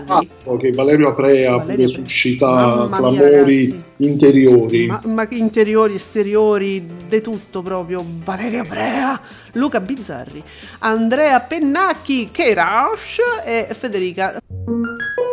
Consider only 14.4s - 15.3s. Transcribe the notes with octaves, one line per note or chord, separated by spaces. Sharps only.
F#2
A#3
F6
G#6
B4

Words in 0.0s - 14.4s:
Ah, ok, Valerio Aprea Valerio pure suscita clamori interiori. Ma, ma interiori, esteriori, di tutto proprio. Valerio Aprea, Luca Bizzarri, Andrea Pennacchi, Kerash e Federica.